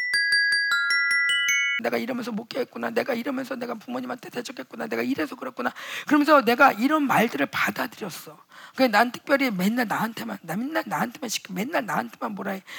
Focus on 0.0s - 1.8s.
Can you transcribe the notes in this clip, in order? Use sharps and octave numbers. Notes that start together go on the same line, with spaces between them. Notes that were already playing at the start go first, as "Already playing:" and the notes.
Already playing: B6
G#6
G#6
G#6
F6
B6
B6
F#7
C#7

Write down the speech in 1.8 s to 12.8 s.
내가 이러면서 목회했구나. 내가 이러면서 내가 부모님한테 대적했구나. 내가 이래서 그랬구나. 그러면서 내가 이런 말들을 받아들였어. 그냥 난 특별히 맨날 나한테만 나 맨날 나한테만 시켜 맨날 나한테만 뭐라 해.